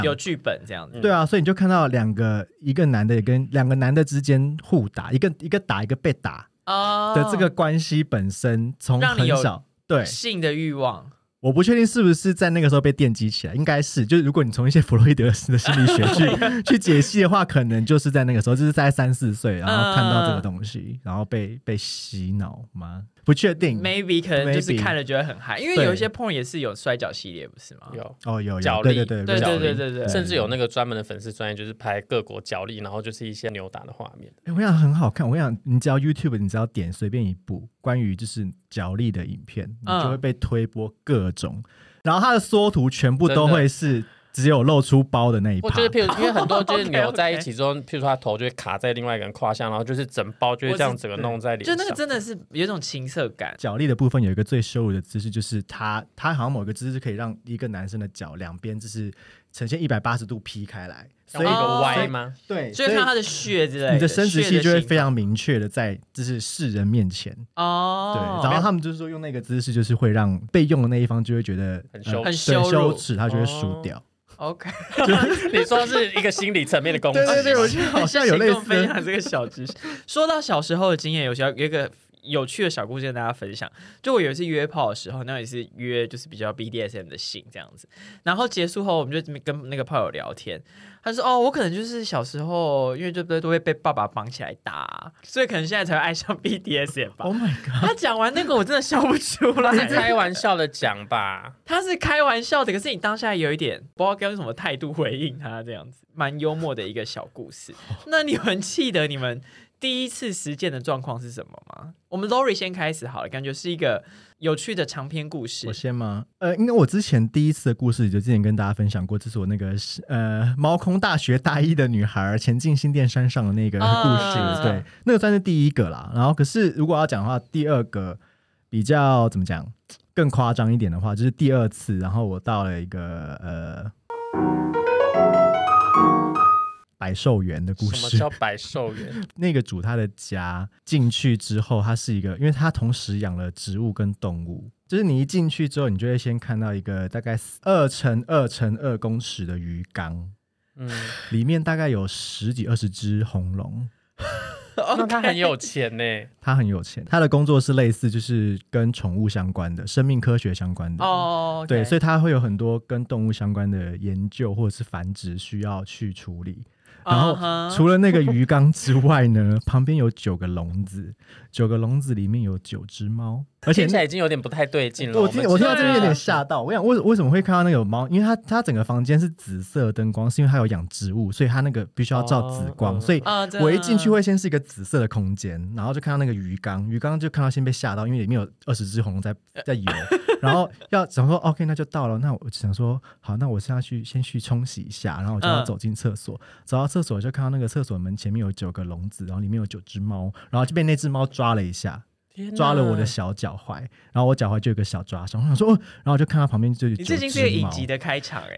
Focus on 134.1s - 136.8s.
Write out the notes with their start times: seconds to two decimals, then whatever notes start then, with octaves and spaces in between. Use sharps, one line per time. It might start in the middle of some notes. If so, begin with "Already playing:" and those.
Already playing: A#4
134.33 D#2 D#3 F#3 B3
134.74 A#4
134.87 B4
135.00 C#5
135.14 E2 C#3 F#3 E5
135.33 E5
135.54 F#5
135.67 D#6
135.81 D#6
135.94 E2 D#3 F#3 A#3 C#6
136.35 D#6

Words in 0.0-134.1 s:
有有剧本这样子。对啊，所以你就看到两个一个男的也跟两个男的之间互打，一个一个打一个被打哦的这个关系本身，从让你有很小对，性的欲望，我不确定是不是在那个时候被电击起来，应该是。就是如果你从一些弗洛伊德的心理学去 去解析的话，可能就是在那个时候，就是在三四岁，然后看到这个东西，然后被被洗脑吗？不确定。maybe 可能就是看了觉得很嗨，因为有一些 porn 也是有摔跤系列，不是吗？有，哦，有有。角力。对对对对对对对对，甚至有那个专门的粉丝专业，就是拍各国脚力，然后就是一些扭打的画面。哎、我想很好看。我想你只要 YouTube，你只要点随便一部关于就是脚力的影片，你嗯就会被推播各种，然后它的缩图全部都会是只有露出包的那一趴我觉。得，譬如因为 很多就是 扭在一起之后，譬如说他头就会卡在另外一个人胯下，然后就是整包就会这样整个弄在脸上。就那个真的是有一种情色感。脚力的部分有一个最羞辱的姿势，就是他他好像某个姿势可以让一个男生的脚两边就是呈现一百八十度劈开来，所以用一个哦歪吗？对，所以看到他的血之类的，你的生殖器就会非常明确的在就是世人面前，哦，对，然后他们就是说用那个姿势，就是会让被用的那一方就会觉得很羞呃很羞耻，他就会输掉。OK，你说是一个心理层面的攻击，对对对，我觉得好像有类似。分享这个小知识。说到小时候的经验，有些有一个有趣的小故事跟大家分享。就我有一次约炮的时候，那也是约就是比较 BDSM 的性这样子。然后结束后，我们就跟那个炮友聊天，他说：“哦，我可能就是小时候因为就都都会被爸爸绑起来打，所以可能现在才会爱上 BDSM 吧。Oh my god！他讲完那个，我真的笑不出来。开玩笑的讲吧？他是开玩笑的，可是你当下有一点不知道该用什么态度回应他，这样子蛮幽默的一个小故事。那你们记得你们第一次实践的状况是什么吗？我们 Lori 先开始好了，感觉是一个 有趣的长篇故事我。先吗？呃，因为我之前第一次的故事就之前跟大家分享过，这是我那个呃猫空大学大一的女孩前进新店山上的那个故事，啊对，那个算是第一个啦。然后可是如果要讲的话，第二个比较怎么讲更夸张一点的话，就是第二次，然后我到了一个呃。